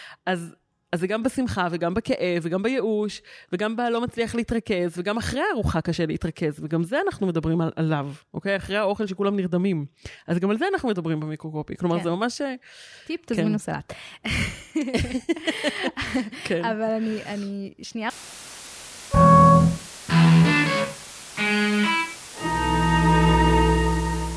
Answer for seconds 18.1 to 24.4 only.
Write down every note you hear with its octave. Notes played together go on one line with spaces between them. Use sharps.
E1 F2 C#5
E2
D#2 D4
C#2 C#5
G#3
E4
B1 E3 D#4 A4 A#5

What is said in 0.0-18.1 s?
אז, אז זה גם בשמחה, וגם בכאב, וגם בייאוש, וגם בלא מצליח להתרכז, וגם אחרי הארוחה קשה להתרכז, וגם זה אנחנו מדברים על, עליו, אוקיי? אחרי האוכל שכולם נרדמים. אז גם על זה אנחנו מדברים במיקרוקופי. כלומר, כן. זה ממש... אה, טיפ, תזמינו סלט. כן. אבל אני, אני שנייה